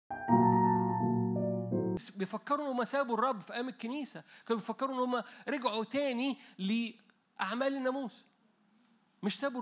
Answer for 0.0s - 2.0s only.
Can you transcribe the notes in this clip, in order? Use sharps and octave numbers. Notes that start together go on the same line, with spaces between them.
G5
A#2 F#3 A#5
A5
A#5
A5
A#5
A5
A#2 F#3
D5
A2 F#3 C5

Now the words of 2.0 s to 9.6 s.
بيفكروا إن هم سابوا الرب في أيام الكنيسة. كانوا بيفكروا إن هم رجعوا تاني لأعمال الناموس. مش سابوا